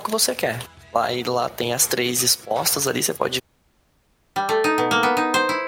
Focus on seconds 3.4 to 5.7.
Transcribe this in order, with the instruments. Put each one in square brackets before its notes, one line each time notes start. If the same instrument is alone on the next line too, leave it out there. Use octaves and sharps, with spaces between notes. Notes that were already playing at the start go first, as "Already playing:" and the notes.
[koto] G3
A3
D#4
B2
A#3
B3
D#4
C5
E4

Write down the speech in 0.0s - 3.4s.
que você quer. Lá, e lá tem as três expostas ali, você pode